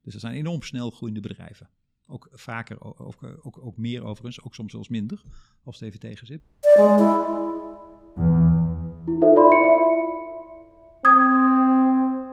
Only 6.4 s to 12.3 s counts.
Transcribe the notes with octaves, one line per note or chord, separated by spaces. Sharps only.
D5
G#3
E4
E2
E4
D#4 F4 A4 C5 E5
F4 D5 B5 C6
E4 C#7
E5
C4 D#6 G#6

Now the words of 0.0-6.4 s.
Dus dat zijn enorm snel groeiende bedrijven. Ook vaker, ook, eh, ook, ook meer overigens, ook soms zelfs minder, als het even tegen zit.